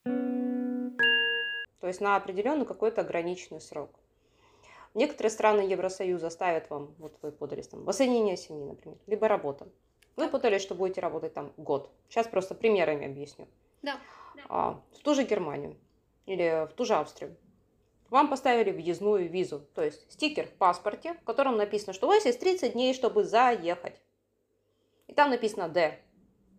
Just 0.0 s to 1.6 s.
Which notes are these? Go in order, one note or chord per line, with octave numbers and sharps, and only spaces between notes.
B3 C#4
A#4 G#6 F7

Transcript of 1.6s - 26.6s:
То есть на определенный какой-то ограниченный срок. Некоторые страны Евросоюза ставят вам, вот вы подались там, воссоединение семьи, например, либо работа. Вы подали, что будете работать там год. Сейчас просто примерами объясню. Да. А, в ту же Германию или в ту же Австрию. Вам поставили въездную визу, то есть стикер в паспорте, в котором написано, что у вас есть 30 дней, чтобы заехать. И там написано «Д».